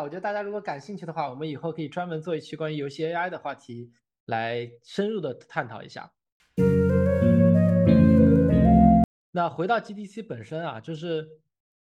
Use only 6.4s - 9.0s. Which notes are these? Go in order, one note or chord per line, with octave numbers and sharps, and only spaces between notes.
F2 C#3 F#3 A#4
C5
C#5
G#2 F3 A#3
D#5
C#5
F2 C#3 E3 A3 C#4 C5
B4
A#4
B4
C#2 C3 F3 A3 C4 D#5
F5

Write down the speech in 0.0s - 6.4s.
我觉得大家如果感兴趣的话，我们以后可以专门做一期关于游戏 AI 的话题 来深入的探讨一下。